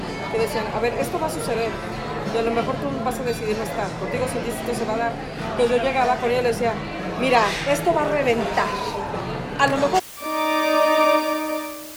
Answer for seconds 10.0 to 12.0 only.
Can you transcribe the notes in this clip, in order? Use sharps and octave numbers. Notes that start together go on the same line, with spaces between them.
D#4 D5 D6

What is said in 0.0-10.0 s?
que decían, a ver, esto va a suceder. Y a lo mejor tú vas a decidir no estar. Contigo ti esto se va a dar. Entonces yo llegaba con ella y le decía, mira, esto va a reventar. A lo mejor